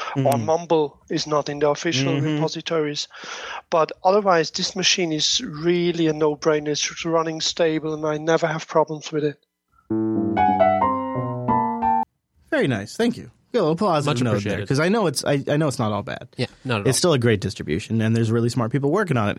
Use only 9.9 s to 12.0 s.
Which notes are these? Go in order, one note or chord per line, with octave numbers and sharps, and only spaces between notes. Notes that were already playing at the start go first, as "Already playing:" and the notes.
Already playing: A2
G2
F#5 G#5
G2
E5 F#5
C4 A#5 C6
B2
A#3 A5 B5
G5 A5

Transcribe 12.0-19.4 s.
very nice. Thank you. A little positive Much note there appreciated. because I know it's I, I know it's not all bad. Yeah, not at It's all. still a great distribution, and there's really smart people working on it.